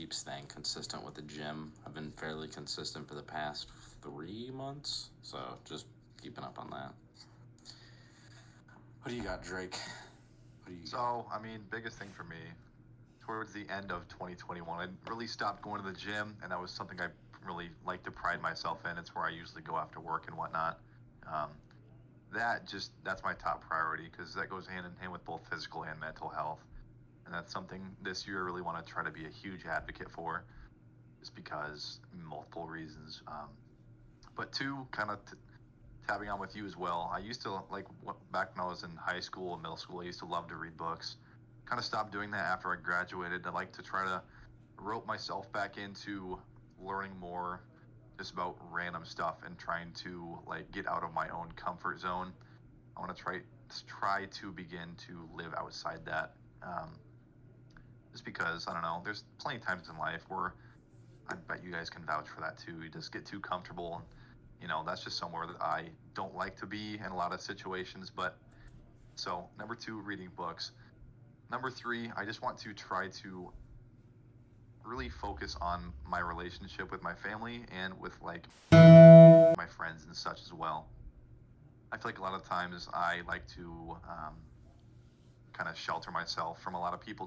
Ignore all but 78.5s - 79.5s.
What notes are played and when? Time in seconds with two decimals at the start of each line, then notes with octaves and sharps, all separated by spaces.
78.72 E3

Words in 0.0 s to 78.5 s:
keep staying consistent with the gym. I've been fairly consistent for the past three months, so just keeping up on that. What do you got, Drake? What do you got? So, I mean, biggest thing for me, towards the end of 2021, I really stopped going to the gym, and that was something I really like to pride myself in. It's where I usually go after work and whatnot. Um, that just that's my top priority because that goes hand in hand with both physical and mental health, and that's something this year I really want to try to be a huge advocate for, just because multiple reasons. Um, but two, kind of. T- tabbing on with you as well. I used to like back when I was in high school and middle school. I used to love to read books. Kind of stopped doing that after I graduated. I like to try to rope myself back into learning more, just about random stuff and trying to like get out of my own comfort zone. I want to try try to begin to live outside that. Um, just because I don't know. There's plenty of times in life where I bet you guys can vouch for that too. You just get too comfortable and you know that's just somewhere that i don't like to be in a lot of situations but so number two reading books number three i just want to try to really focus on my relationship with my family and with like